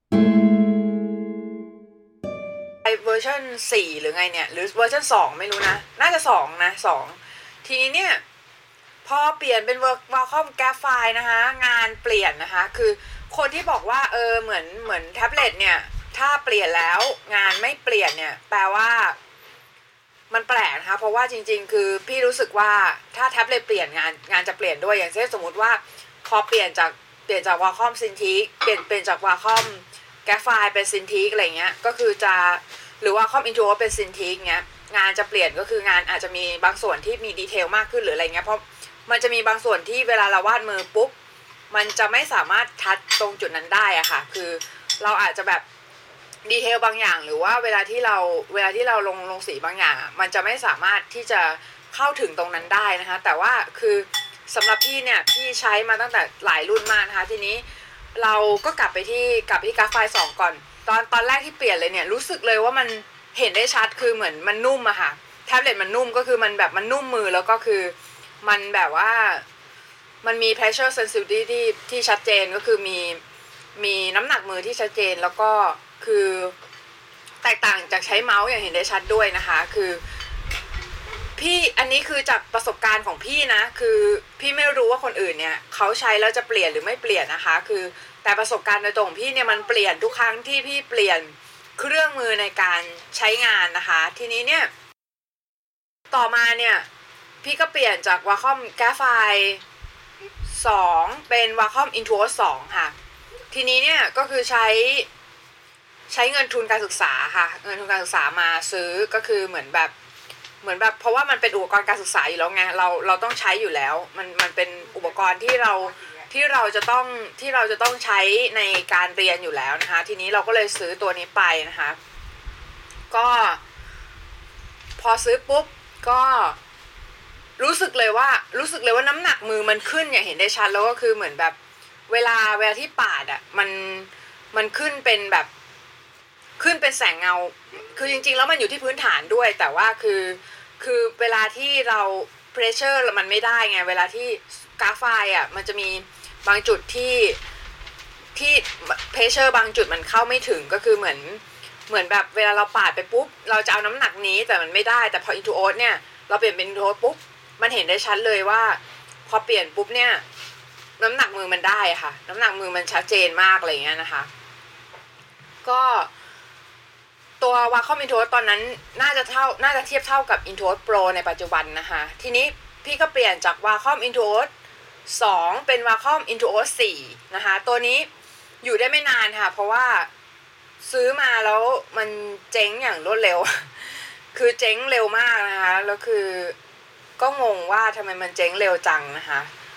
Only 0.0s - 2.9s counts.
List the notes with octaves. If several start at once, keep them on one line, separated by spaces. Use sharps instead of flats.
G#3 A3 E4
D5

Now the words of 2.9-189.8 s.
เวอร์ชันสี่หรือไงเนี่ย หรือเวอร์ชันสองไม่รู้นะ น่าจะสองนะสองทีนี้เนี่ยพอเปลี่ยนเป็น Wacom Graphire นะคะ งานเปลี่ยนนะคะ คือคนที่บอกว่าเออเหมือนเหมือนแท็บเล็ตเนี่ยถ้าเปลี่ยนแล้วงานไม่เปลี่ยนเนี่ย แปลว่ามันแปลกนะคะเพราะว่าจริง ๆ คือพี่รู้สึกว่าถ้าแท็บเล็ตเปลี่ยนงานงานจะเปลี่ยนด้วยอย่างเช่นสมมติว่าพอเปลี่ยนจาก เปลี่ยนจาก Wacom Cintiq เปลี่ยนเปลี่ยนจาก Wacom Graphire เป็น Cintiq อะไรเงี้ยก็คือจะ หรือ Wacom Intuos เป็น Cintiq เงี้ย งานจะเปลี่ยนก็คืองานอาจจะมีบางส่วนที่มี detail มากขึ้นหรืออะไรเงี้ยเพราะ มันจะมีบางส่วนที่เวลาเราวาดมือปุ๊บ มันจะไม่สามารถ touch ตรงจุดนั้นได้อะค่ะ คือ เราอาจจะแบบ detail บางอย่าง หรือว่าเวลาที่เรา เวลาที่เราลงลงสีบางอย่าง มันจะไม่สามารถที่จะเข้าถึงตรงนั้นได้นะคะ แต่ว่าคือสำหรับพี่เนี่ยพี่ใช้มาตั้งแต่หลายรุ่นมากนะคะทีนี้เราก็กลับไปที่กลับไปที่กราฟไฟล์สองก่อนตอนตอนแรกที่เปลี่ยนเลยเนี่ยรู้สึกเลยว่ามันเห็นได้ชัดคือเหมือนมันนุ่มอะค่ะแท็บเล็ตมันนุ่มก็คือมันแบบมันนุ่มมือแล้วก็คือมันแบบว่า มันมี pressure sensitivity ที่ที่ชัดเจนก็คือมี มีน้ำหนักมือที่ชัดเจนแล้วก็คือแตกต่างจากใช้เมาส์อย่างเห็นได้ชัดด้วยนะคะ คือพี่อันนี้คือจากประสบการณ์ของพี่นะ คือพี่ไม่รู้ว่าคนอื่นเนี่ยเขาใช้แล้วจะเปลี่ยนหรือไม่เปลี่ยนนะคะ คือแต่ประสบการณ์โดยตรงของพี่เนี่ยมันเปลี่ยนทุกครั้งที่พี่เปลี่ยนเครื่องมือในการใช้งานนะคะ ทีนี้เนี่ยต่อมาเนี่ยพี่ก็เปลี่ยนจากวาคอมแกฟไฟสองเป็นวาคอมอินทัวสองค่ะทีนี้เนี่ยก็คือใช้ใช้เงินทุนการศึกษาค่ะ เงินทุนการศึกษามาซื้อก็คือเหมือนแบบเหมือนแบบเพราะว่ามันเป็นอุปกรณ์การศึกษาอยู่แล้วไงเราเราต้องใช้อยู่แล้ว มันมันเป็นอุปกรณ์ที่เราที่เราจะต้องที่เราจะต้องใช้ในการเรียนอยู่แล้วนะคะ ทีนี้เราก็เลยซื้อตัวนี้ไปนะคะก็พอซื้อปุ๊บก็สึกเลยว่ารู้สึกเลยว่าน้ำหนักมือมันขึ้นอย่างเห็นได้ชัดแล้วก็คือเหมือนแบบเวลาเวลาที่ปาดอะมันมันขึ้นเป็นแบบขึ้นเป็นแสงเงาคือจริง ๆ แล้วมันอยู่ที่พื้นฐานด้วย แต่ว่าคือคือเวลาที่เรา pressure มันไม่ได้ไง เวลาที่ Graphire อะมันจะมีบางจุดที่ที่ pressure บางจุดมันเข้าไม่ถึงก็คือเหมือน เหมือนแบบเวลาเราปาดไปปุ๊บ เราจะเอาน้ำหนักนี้แต่มันไม่ได้แต่พอ Intuos เนี่ย เราเปลี่ยนเป็น Intuos ปุ๊บ มันเห็นได้ชัดเลยว่าพอเปลี่ยนปุ๊บเนี่ยน้ำหนักมือมันได้ค่ะ น้ำหนักมือมันชัดเจนมากอะไรเงี้ยนะคะก็ ตัว Wacom Intuos ตอนนั้น น่าจะเท่าน่าจะเทียบเท่ากับ Intuos Pro ในปัจจุบันนะคะ ทีนี้ พี่ก็เปลี่ยนจาก Wacom Intuos สองเป็น Wacom Intuos สี่ นะคะ ตัวนี้อยู่ได้ไม่นานค่ะ เพราะว่าซื้อมาแล้วมันเจ๊งอย่างรวดเร็วคือเจ๊งเร็วมากนะคะ แล้วคือก็งงว่าทำไมมันเจ๊งเร็วจังนะคะ